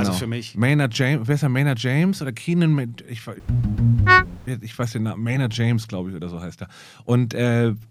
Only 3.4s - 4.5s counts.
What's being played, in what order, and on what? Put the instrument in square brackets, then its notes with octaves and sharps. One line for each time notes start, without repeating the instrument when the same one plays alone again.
[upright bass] B2
G#2
A#2
G#2
[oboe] F#4
[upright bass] F2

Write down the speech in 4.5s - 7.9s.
ich weiß den Namen, Maynard James, glaube ich, oder so heißt er. Und äh,